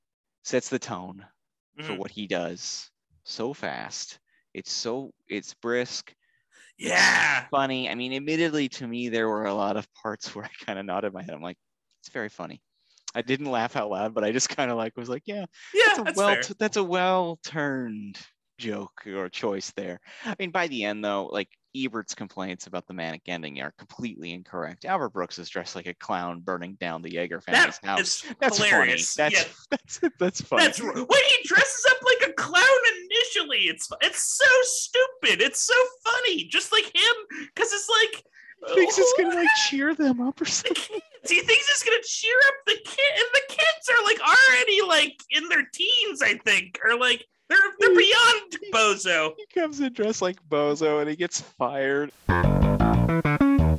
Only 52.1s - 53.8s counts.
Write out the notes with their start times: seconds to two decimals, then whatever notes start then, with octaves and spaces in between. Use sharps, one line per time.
52.29 F2
52.43 F#1
52.62 G1
52.80 A1
52.93 A#1
53.08 E3
53.25 D3
53.41 C#4
53.58 D#2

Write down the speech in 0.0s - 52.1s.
sets the tone for Mhm. what he does so fast it's so it's brisk Yeah. funny i mean admittedly to me there were a lot of parts where i kind of nodded my head i'm like it's very funny i didn't laugh out loud but i just kind of like was like yeah Yeah. that's a That's well t- that's a well turned joke or choice there. I mean, by the end though, like Ebert's complaints about the manic ending are completely incorrect. Albert Brooks is dressed like a clown burning down the Yeager family's That house. That's hilarious. funny. That's yeah, that's that's funny. that's when he dresses up like a clown initially. It's it's so stupid. It's so funny, just like him, because it's like thinks it's gonna like cheer them up or something. kids. He thinks it's gonna cheer up the kid, and the kids are like already like in their teens, I think, or like they're they're beyond bozo. He comes in dressed like Bozo and he gets fired.